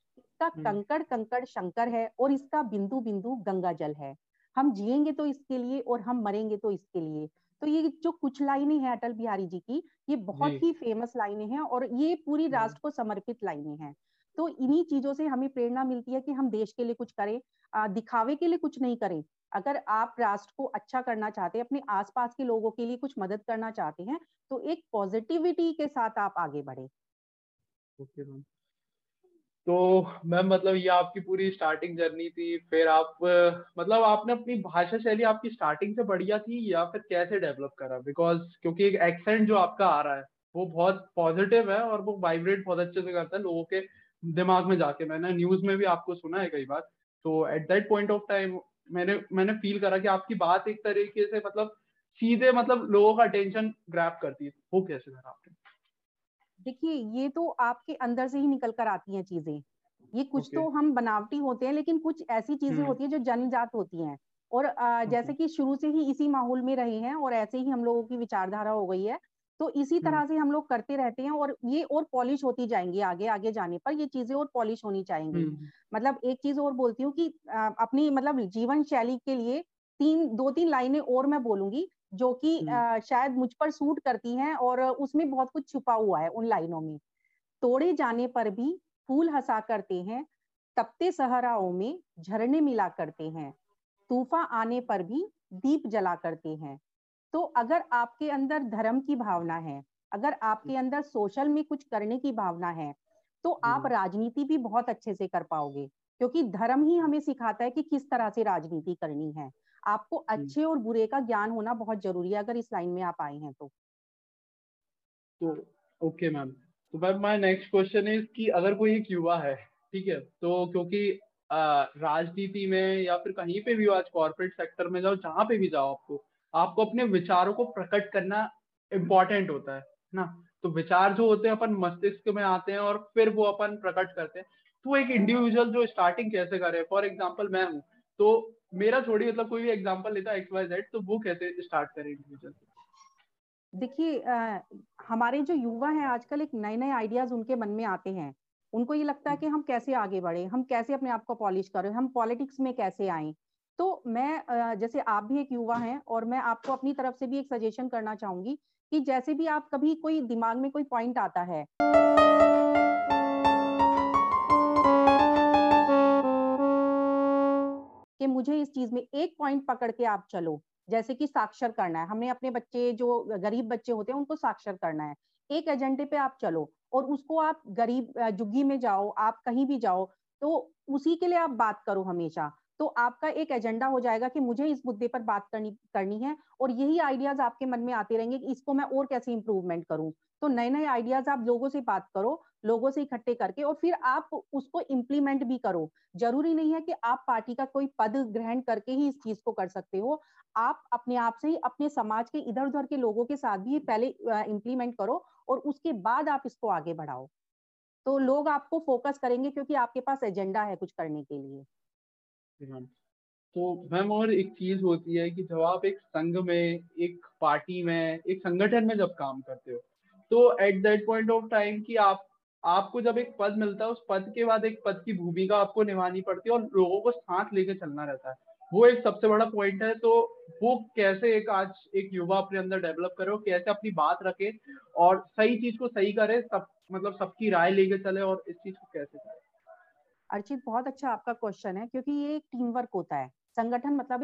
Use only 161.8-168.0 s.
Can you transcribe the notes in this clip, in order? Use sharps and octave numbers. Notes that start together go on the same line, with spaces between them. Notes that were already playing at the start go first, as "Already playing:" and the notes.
Already playing: D4 F5
E5
D#5
E5
F5
C#4 A5
A5
A#5
B5
C#6
C6
D4 C6
C6
C#4 B5
G#5
D4 A5
A5
G#5
A5
C#4
C4
C#4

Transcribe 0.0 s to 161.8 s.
इसका हम्म। कंकड़ कंकड़ शंकर है और इसका बिंदु बिंदु गंगा जल है। हम जिएँगे तो इसके लिए और हम मरेंगे तो इसके लिए। तो ये जो कुछ लाइनें हैं अटल बिहारी जी की ये बहुत ही फ़ेमस लाइनें हैं और ये पूरी राष्ट्र को समर्पित लाइनें हैं। तो इन्हीं चीज़ों से हमें प्रेरणा मिलती है कि हम देश के लिए कुछ करें दिखावे के लिए कुछ नहीं करें। अगर आप राष्ट्र को अच्छा करना चाहते हैं अपने आसपास के लोगों के लिए कुछ मदद करना चाहते हैं तो एक पॉजिटिविटी के साथ आप आगे बढ़े। Okay ma'am. तो मैम मतलब ये आपकी पूरी स्टार्टिंग जर्नी थी, फिर आप मतलब आपने अपनी भाषा शैली आपकी स्टार्टिंग से बढ़िया थी या फिर कैसे डेवलप करा? बिकॉज़ क्योंकि एक एक्सेंट जो आपका आ रहा है, वो बहुत पॉजिटिव है और वो वाइब्रेट बहुत अच्छे से करता है लोगों के दिमाग में जाके। मैंने न्यूज़ में भी आपको सुना है कई बार। तो at that point of time मैंने मैंने फील करा कि आपकी बात एक तरीके से मतलब सीधे मतलब लोगों का अटेंशन ग्रैप करती है। वो कैसे करा आपने देखिए ये तो आपके अंदर से ही निकल कर आती हैं चीज़ें ये कुछ okay. तो हम बनावटी होते हैं लेकिन कुछ ऐसी चीज़ें हम्म। होती है जो जनजात होती हैं और आ, जैसे कि शुरू से ही इसी माहौल में रहे हैं और ऐसे ही हम लोगों की विचारधारा हो गई है तो इसी हम्म। तरह से हम लोग करते रहते हैं और ये और पॉलिश होती जाएँगी आगे आगे जाने पर ये चीज़ें और पॉलिश होनी चाहिए हम्म। मतलब एक चीज़ और बोलती हूँ कि अपनी मतलब जीवन शैली के लिए तीन दो तीन लाइनें और मैं बोलूँगी जो कि हम्म। शायद मुझ पर सूट करती हैं और उसमें बहुत कुछ छुपा हुआ है उन लाइनों में तोड़े जाने पर भी फूल हंसा करते हैं तपते सहराओं में झरने मिला करते हैं तूफा आने पर भी दीप जला करते हैं तो अगर आपके अंदर धर्म की भावना है अगर आपके हम्म। अंदर सोशल में कुछ करने की भावना है तो आप हम्म। राजनीति भी बहुत अच्छे से कर पाओगे क्योंकि धर्म ही हमें सिखाता है कि किस तरह से राजनीति करनी है आपको अच्छे और बुरे का ज्ञान होना बहुत ज़रूरी है अगर इस लाइन में आप आए हैं तो। तो ओके मैम। तो ma'am my next question is कि अगर कोई एक युवा है ठीक है तो क्योंकि राजनीति में या फिर कहीं पे भी आज कॉर्पोरेट सेक्टर में जाओ जहाँ पे भी जाओ आपको आपको अपने विचारों को प्रकट करना इम्पोर्टेंट होता है ना? तो विचार जो होते हैं अपन मस्तिष्क में आते हैं और फिर वो अपन प्रकट करते हैं। तो एक इंडिविजुअल जो स्टार्टिंग कैसे करे? फॉर एग्ज़ाम्पल मैं हूँ तो मेरा थोड़ी मतलब कोई भी एग्जांपल लेता एक्स वाई जेड तो वो कैसे स्टार्ट करें इंडिविजुअल देखिए हमारे जो युवा हैं, आजकल एक नए नए आइडियाज़ उनके मन में आते हैं। उनको ये लगता है कि हम कैसे आगे बढ़े, हम कैसे अपने आप को पॉलिश करें, हम पॉलिटिक्स में कैसे आए। तो मैं जैसे आप भी एक युवा हैं और मैं आपको अपनी तरफ़ से भी एक सजेशन करना चाहूँगी कि जैसे भी आप कभी कोई दिमाग में कोई पॉइंट आता है